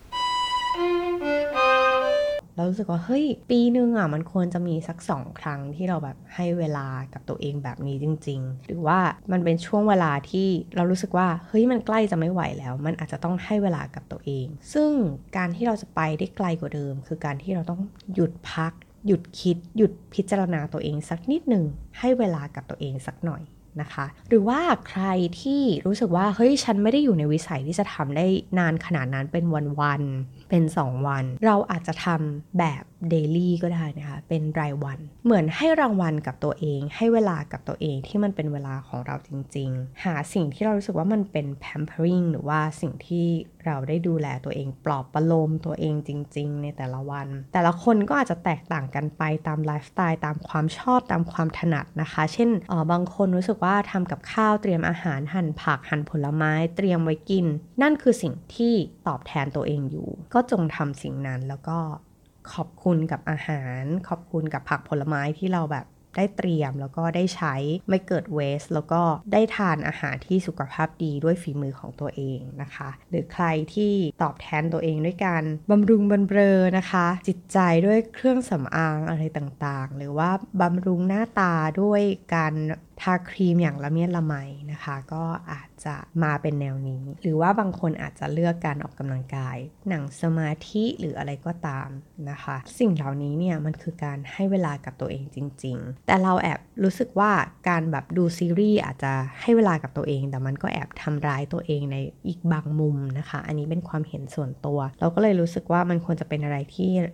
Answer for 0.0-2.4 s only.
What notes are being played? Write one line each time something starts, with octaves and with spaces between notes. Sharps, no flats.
B5
F4
D4
C4 D#6
D5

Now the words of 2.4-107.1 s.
เรารู้สึกว่าเฮ้ยปีหนึ่งอะมันควรจะมีสักสองครั้งที่เราแบบให้เวลากับตัวเองแบบนี้จริง ๆ หรือว่ามันเป็นช่วงเวลาที่เรารู้สึกว่าเฮ้ยมันใกล้จะไม่ไหวแล้ว มันอาจจะต้องให้เวลากับตัวเอง ซึ่งการที่เราจะไปได้ไกลกว่าเดิม คือการที่เราต้องหยุดพักหยุดคิด หยุดพิจารณาตัวเองสักนิดหนึ่งให้เวลากับตัวเองสักหน่อยนะคะ หรือว่าใครที่รู้สึกว่าเฮ้ยฉันไม่ได้อยู่ในวิสัยที่จะทำได้นานขนาดนั้นเป็น วันๆเป็น 2 วัน เราอาจจะทำแบบเดลี่ก็ได้นะคะเป็นรายวัน เหมือนให้รางวัลกับตัวเอง ให้เวลากับตัวเองที่มันเป็นเวลาของเราจริง ๆ หาสิ่งที่เรารู้สึกว่ามันเป็น pampering หรือว่าสิ่งที่ เราได้ดูแลตัวเองปลอบประโลมตัวเองจริง ๆ ในแต่ละวัน แต่ละคนก็อาจจะแตกต่างกันไปตามไลฟ์สไตล์ตามความชอบตามความถนัดนะคะ เช่นออบางคนรู้สึกว่าทำกับข้าวเตรียมอาหารหั่นผักหั่นผลไม้เตรียมไว้กินนั่นคือสิ่งที่ตอบแทนตัวเองอยู่ ก็จงทำสิ่งนั้นแล้วก็ขอบคุณกับอาหาร ขอบคุณกับผักผลไม้ที่เราแบบ ได้เตรียมแล้วก็ได้ใช้ไม่เกิดเวสแล้วก็ได้ทานอาหารที่สุขภาพดีด้วยฝีมือของตัวเองนะคะ หรือใครที่ตอบแทนตัวเองด้วยการบำรุงบำเรอนะคะ จิตใจด้วยเครื่องสำอางอะไรต่างๆ หรือว่าบำรุงหน้าตาด้วยการทาครีมอย่างละเมียดละไมนะคะ ก็อาจจะมาเป็นแนวนี้ หรือว่าบางคนอาจจะเลือกการออกกำลังกายหนังสมาธิหรืออะไรก็ตามนะคะ สิ่งเหล่านี้เนี่ยมันคือการให้เวลากับตัวเองจริง ๆ แต่เราแอบรู้สึกว่าการแบบดูซีรีส์อาจจะให้เวลากับตัวเอง แต่มันก็แอบทำร้ายตัวเองในอีกบางมุมนะคะ อันนี้เป็นความเห็นส่วนตัว เราก็เลยรู้สึกว่ามันควรจะเป็นอะไรที่